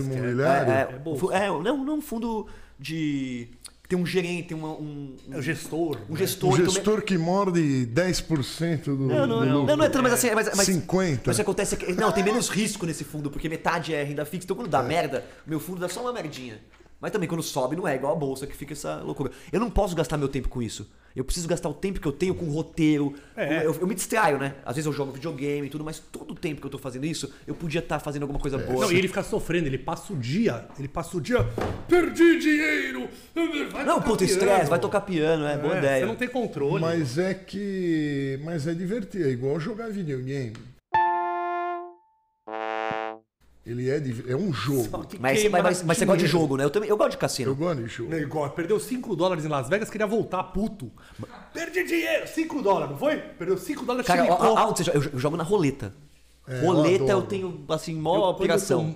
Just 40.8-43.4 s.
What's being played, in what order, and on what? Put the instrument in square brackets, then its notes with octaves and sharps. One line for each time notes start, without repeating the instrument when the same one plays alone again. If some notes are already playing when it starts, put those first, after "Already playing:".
[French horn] F4 [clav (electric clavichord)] A5
[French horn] A2